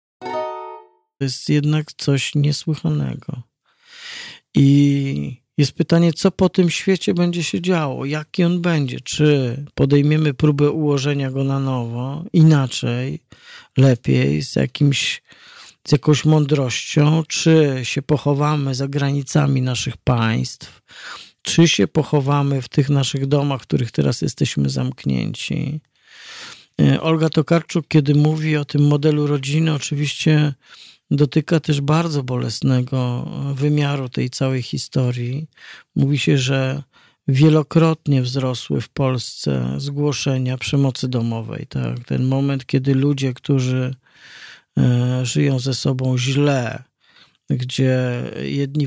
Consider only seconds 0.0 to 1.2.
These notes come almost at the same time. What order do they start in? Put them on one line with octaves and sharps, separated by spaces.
F#4 A4 A#5 D#5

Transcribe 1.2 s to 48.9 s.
jest jednak coś niesłychanego. I jest pytanie, co po tym świecie będzie się działo, jaki on będzie, czy podejmiemy próbę ułożenia go na nowo, inaczej, lepiej, z jakimś z jakąś mądrością, czy się pochowamy za granicami naszych państw, czy się pochowamy w tych naszych domach, w których teraz jesteśmy zamknięci. E, Olga Tokarczuk, kiedy mówi o tym modelu rodziny, oczywiście dotyka też bardzo bolesnego wymiaru tej całej historii. Mówi się, że wielokrotnie wzrosły w Polsce zgłoszenia przemocy domowej. Tak? Ten moment, kiedy ludzie, którzy żyją ze sobą źle, gdzie jedni